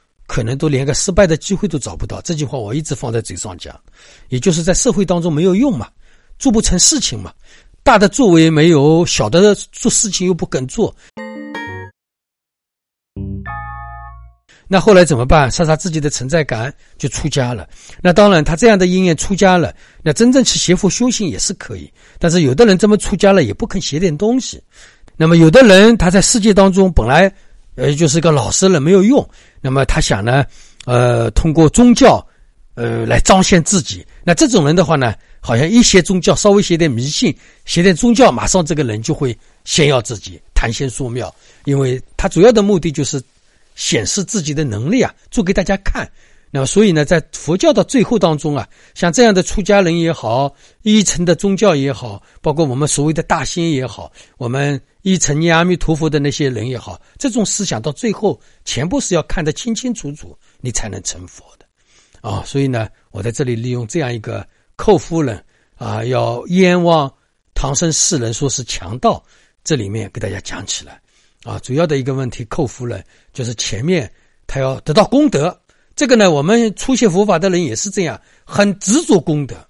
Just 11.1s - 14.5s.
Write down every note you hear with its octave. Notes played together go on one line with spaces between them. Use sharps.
A3 C5 A#6
D4
A#4 G#6
G2 F#4
C#2 G2 G3
A#1 F5 G#5 C#6 D#6 A6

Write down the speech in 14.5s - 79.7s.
那后来怎么办？杀杀自己的存在感，就出家了。那当然，他这样的因缘出家了，那真正去学佛修行也是可以。但是有的人这么出家了，也不肯写点东西。那么有的人他在世界当中本来呃就是个老实人，没有用。那么他想呢，呃，通过宗教，呃，来彰显自己。那这种人的话呢，好像一些宗教，稍微写点迷信，写点宗教，马上这个人就会炫耀自己。谈仙说妙，因为他主要的目的就是显示自己的能力啊，做给大家看。那么，所以呢，在佛教的最后当中啊，像这样的出家人也好，一层的宗教也好，包括我们所谓的大仙也好，我们一层念阿弥陀佛的那些人也好，这种思想到最后全部是要看得清清楚楚，你才能成佛的啊。所以呢，我在这里利用这样一个寇夫人啊，要冤枉唐僧四人说是强盗。这里面给大家讲起来，啊，主要的一个问题，寇夫人就是前面他要得到功德，这个呢，我们出学佛法的人也是这样，很执着功德。